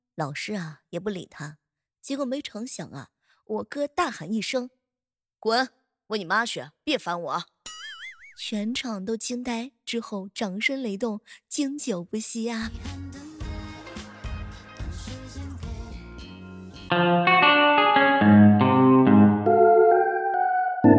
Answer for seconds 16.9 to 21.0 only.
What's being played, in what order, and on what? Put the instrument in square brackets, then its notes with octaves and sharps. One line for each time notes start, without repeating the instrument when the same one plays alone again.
[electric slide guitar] F3
F#4
D4
G#4
C#4
G#2
C3
G#2
[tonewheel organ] F#4 A4 F5
G5
F#5
A2 A#3 C4 D4 E4 A5